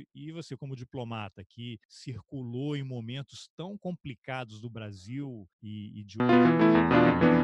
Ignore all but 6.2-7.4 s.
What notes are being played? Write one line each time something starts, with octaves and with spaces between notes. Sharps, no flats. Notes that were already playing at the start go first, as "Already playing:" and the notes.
Already playing: B2
B3 F4
E3
A3 E4
E2
B2 B3 D4 F4
F2
E3 B3 D4